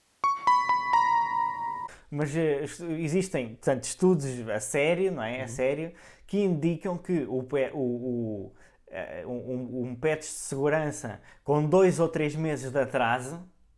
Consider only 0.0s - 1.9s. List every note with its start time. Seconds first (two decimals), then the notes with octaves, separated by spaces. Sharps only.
0.24 C#6
0.47 B5
0.69 B5
0.93 A#5